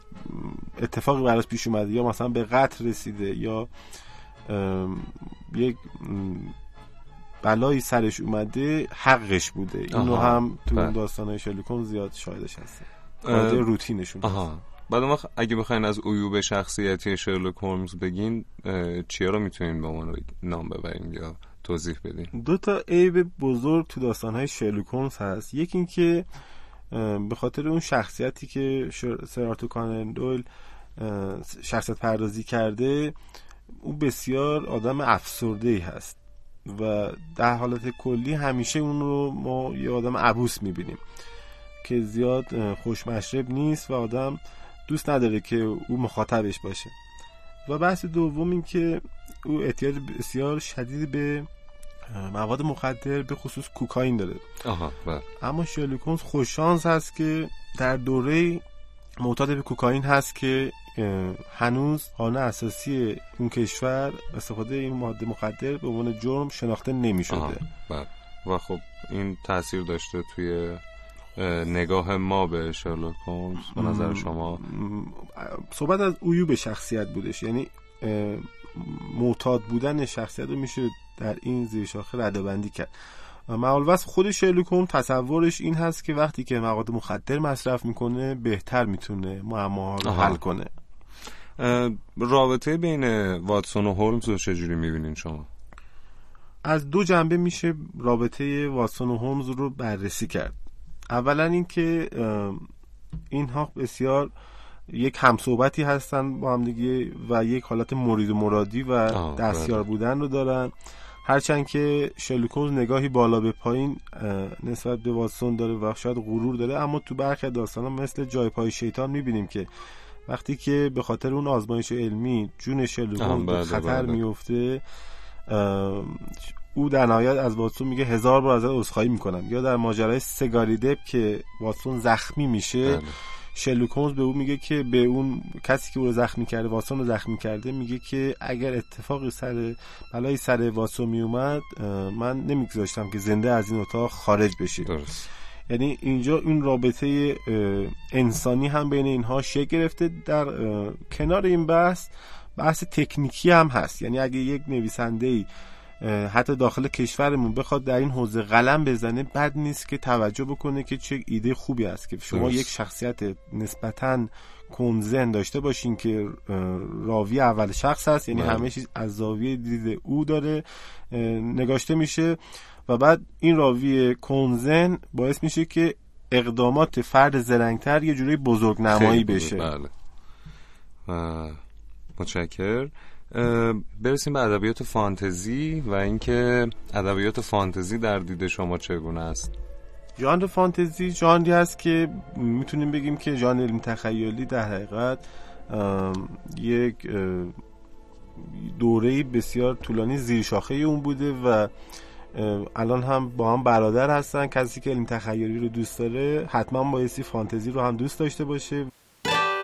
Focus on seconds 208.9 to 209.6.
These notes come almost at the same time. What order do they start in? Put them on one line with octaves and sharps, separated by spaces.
B4 A5 D5 G4